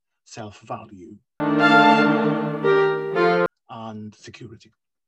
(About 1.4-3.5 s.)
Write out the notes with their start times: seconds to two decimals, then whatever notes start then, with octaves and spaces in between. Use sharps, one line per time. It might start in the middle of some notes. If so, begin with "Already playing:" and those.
Already playing: D#3 A3 D4
1.61 F5 A5
2.64 G4 A#4
3.15 F3 F4 A4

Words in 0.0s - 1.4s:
self value